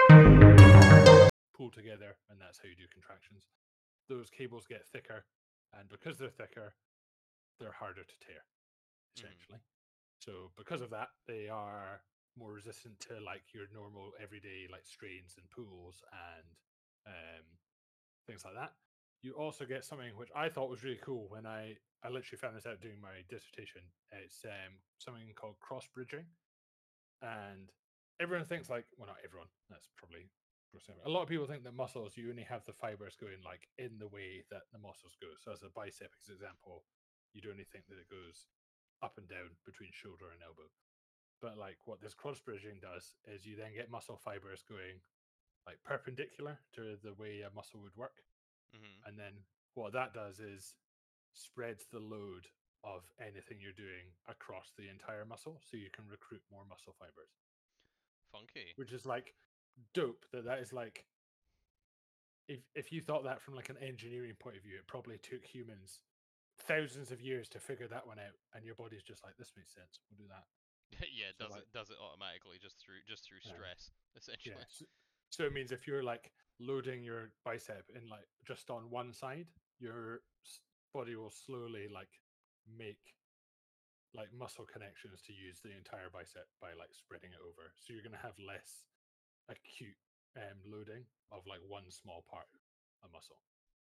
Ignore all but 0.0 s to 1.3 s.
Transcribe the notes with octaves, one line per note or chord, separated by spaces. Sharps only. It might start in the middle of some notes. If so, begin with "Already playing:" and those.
Already playing: C5
D#3
G#1
G#2
G2 C#5
G2
C#5
D#3
D#3 C5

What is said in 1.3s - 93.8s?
pull together, and that's how you do contractions. Those cables get thicker, and because they're thicker, they're harder to tear, Mhm. essentially. So because of that, they are more resistant to like your normal everyday like strains and pulls and um, things like that. you also get something which I thought was really cool when I I literally found this out doing my dissertation. It's um, something called cross bridging, and everyone thinks like well not everyone that's probably a lot of people think that muscles you only have the fibers going like in the way that the muscles go. So as a bicep example, you'd only think that it goes up and down between shoulder and elbow. But like what this cross bridging does is you then get muscle fibers going like perpendicular to the way a muscle would work. hmm And then what that does is spreads the load of anything you're doing across the entire muscle so you can recruit more muscle fibers, Funky. which is like dope that that is like if if you thought that from like an engineering point of view, it probably took humans thousands of years to figure that one out and your body's just like this makes sense. We'll do that. yeah, So, does like- it does it automatically just through just through Yeah. stress, essentially. Yeah. So, so it means if you're like loading your bicep in like just on one side, your body will slowly like make like muscle connections to use the entire bicep by like spreading it over. So you're going to have less acute um, loading of like one small part of muscle,